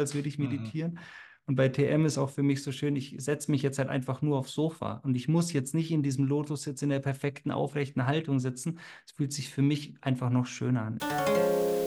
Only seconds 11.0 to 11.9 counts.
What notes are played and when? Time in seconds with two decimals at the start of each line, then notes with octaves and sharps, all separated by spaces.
11.01 D4
11.10 D3
11.18 C#4
11.26 G#3
11.35 F3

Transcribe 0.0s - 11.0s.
als würde ich Mhm. meditieren. Und bei TM ist auch für mich so schön, ich setze mich jetzt halt einfach nur aufs Sofa und ich muss jetzt nicht in diesem Lotussitz in der perfekten, aufrechten Haltung sitzen. Es fühlt sich für mich einfach noch schöner an.